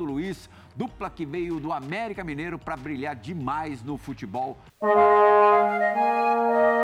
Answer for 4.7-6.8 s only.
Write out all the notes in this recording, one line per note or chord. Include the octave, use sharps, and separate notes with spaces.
G#3 D#5
F5
D#5
G#5
F5
F5
D#5
A#3 G#5
D#5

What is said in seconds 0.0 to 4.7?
Luiz, dupla que veio do América Mineiro para brilhar demais no futebol